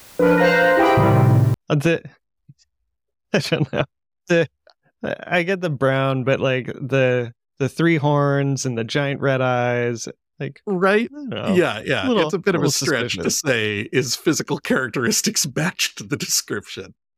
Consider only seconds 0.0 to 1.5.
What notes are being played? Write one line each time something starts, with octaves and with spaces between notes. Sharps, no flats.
F3 D4 A#4 B4
C5 F5 A#5 F#6 A#6
E4 G4 G#4 E5 G5 B5
A2 C3 D#3 G3